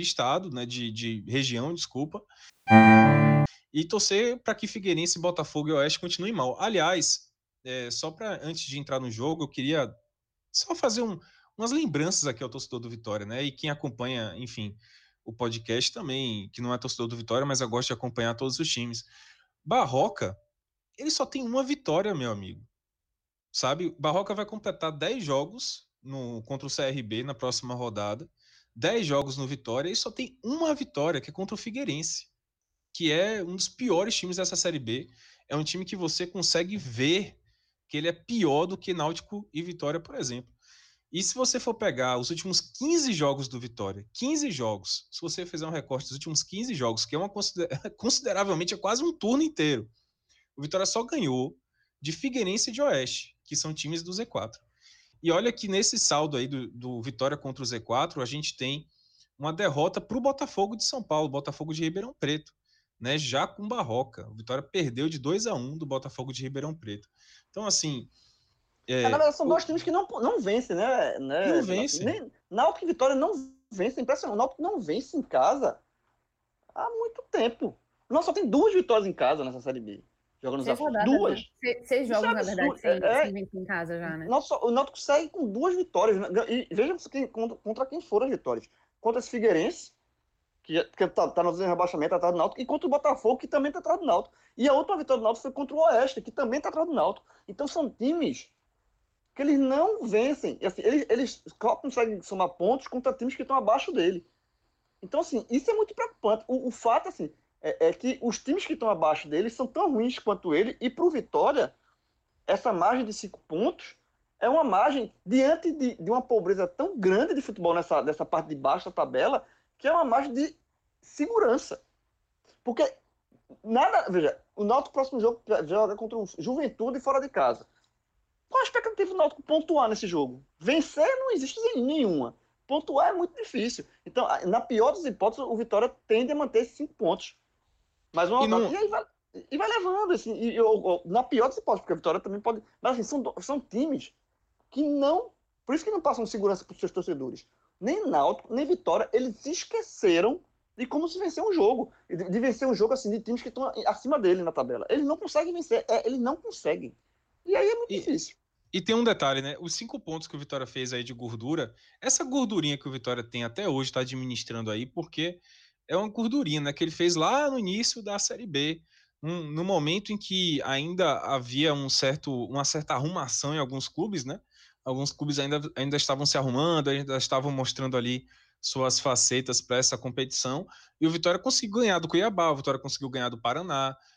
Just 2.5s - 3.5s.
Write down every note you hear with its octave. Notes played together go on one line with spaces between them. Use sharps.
A2 G5
D3 A3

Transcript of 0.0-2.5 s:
estado, né, de, de região, desculpa,